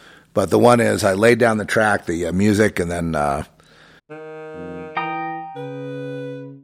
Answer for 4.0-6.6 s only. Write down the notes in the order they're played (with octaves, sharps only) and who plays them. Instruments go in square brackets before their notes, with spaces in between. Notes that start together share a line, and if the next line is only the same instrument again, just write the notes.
[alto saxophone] D#3
[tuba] F2
[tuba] E3 [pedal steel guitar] G5 A#5 D#6
[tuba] C#3 [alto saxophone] B4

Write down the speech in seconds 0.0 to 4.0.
But the one is I laid down the track, the uh, music, and then uh,